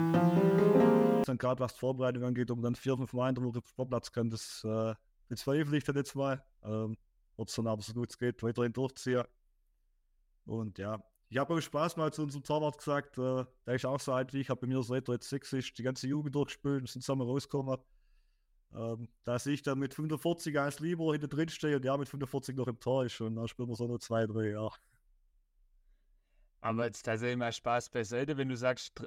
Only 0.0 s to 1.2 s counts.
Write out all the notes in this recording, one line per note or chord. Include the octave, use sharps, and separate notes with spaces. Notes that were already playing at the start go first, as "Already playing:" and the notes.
Already playing: E3
F3
G3
G#3
C4
A#3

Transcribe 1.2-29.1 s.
dann gerade was Vorbereitung angeht, ob man dann vier, fünf Mal in der Woche Sportplatz kann, das äh, bezweifle ich dann jetzt mal. Ähm, ob es dann aber so gut es geht, weiterhin durchziehen. Und ja, ich habe auch Spaß mal zu unserem Torwart gesagt, äh, der ist auch so alt wie ich, habe bei mir seit er jetzt sechs ist, die ganze Jugend durchgespielt und sind zusammen rausgekommen. Ähm, dass ich dann mit 45 als Lieber hinter drin stehe und ja mit 45 noch im Tor ist und dann spielen wir so nur zwei, drei Jahre. Aber jetzt tatsächlich mal Spaß beiseite, wenn du sagst